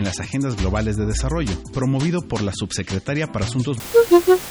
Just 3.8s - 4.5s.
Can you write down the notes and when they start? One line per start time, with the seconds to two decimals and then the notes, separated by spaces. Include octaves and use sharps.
3.94 A#4
4.11 F4
4.27 F#4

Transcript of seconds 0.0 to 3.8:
las agendas globales de desarrollo, promovido por la subsecretaria para Asuntos